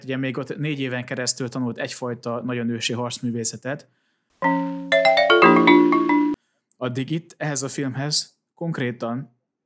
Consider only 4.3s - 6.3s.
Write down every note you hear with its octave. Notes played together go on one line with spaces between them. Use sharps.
F3 C#4
C#5 E5
E5 G5
D5 F5
F4 A4
F3 A#3 D4 E4 G4
E4
D4 F4
E4
D4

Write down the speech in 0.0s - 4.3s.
Ugye még ott négy éven keresztül tanult egyfajta nagyon ősi harcművészetet,